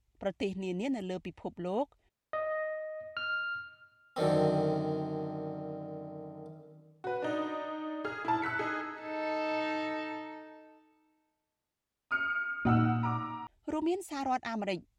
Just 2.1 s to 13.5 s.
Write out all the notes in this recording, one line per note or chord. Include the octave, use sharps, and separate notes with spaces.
D#5
F6
F#2 D3 D#3 C4
F#4 B4
D4 D#4
G#4 F6
E4 A5
E6 F#6 B6 C#7
D#4 G#4
D#4 A4
D#6 F6 C#7
A#2 A#3 D#4 F#5 E6
A#5 D6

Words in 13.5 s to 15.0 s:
រួមមានសហរដ្ឋអាមេរិក